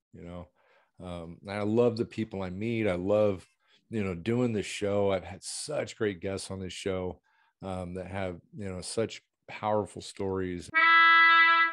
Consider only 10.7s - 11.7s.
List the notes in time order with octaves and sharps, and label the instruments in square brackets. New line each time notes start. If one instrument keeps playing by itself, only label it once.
[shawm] E4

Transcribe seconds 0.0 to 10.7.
you know um, i love the people i meet i love you know doing this show i've had such great guests on this show um, that have you know such powerful stories.